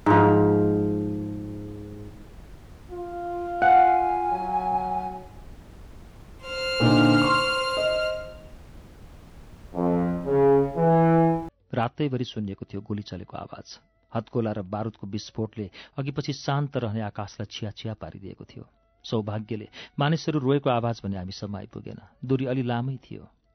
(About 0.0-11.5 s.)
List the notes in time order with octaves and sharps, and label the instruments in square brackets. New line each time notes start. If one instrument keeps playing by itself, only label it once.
[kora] G#2 F3
[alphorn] F4
[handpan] F5 [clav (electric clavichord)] F#5 [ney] G#5
[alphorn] F#3
[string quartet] C5 F6
[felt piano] A#2 D3 D#4
C6 C#6
D#5
[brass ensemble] F2
C#3
E3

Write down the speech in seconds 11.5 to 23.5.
रातैभरि सुनिएको थियो गोली चलेको आवाज। हत्कोला र बारुदको विस्फोटले अघिपछि शान्त रहने आकाशलाई छिया छिया पारिदिएको थियो। सौभाग्यले मानिसहरू रोएको आवाज भने हामीसम्म आइपुगेन। दूरी अलि लामै थियो।